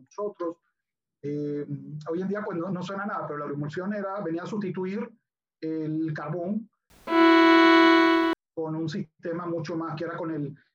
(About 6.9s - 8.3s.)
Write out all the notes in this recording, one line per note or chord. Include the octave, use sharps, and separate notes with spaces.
E4 F#4